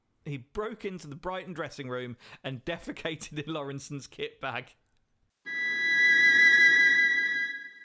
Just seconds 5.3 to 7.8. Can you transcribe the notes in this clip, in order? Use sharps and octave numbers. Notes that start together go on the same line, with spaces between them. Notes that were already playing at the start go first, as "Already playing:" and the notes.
G#6 B6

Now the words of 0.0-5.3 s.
he broke into the Brighton dressing room and defecated in Lawrenson's kit bag.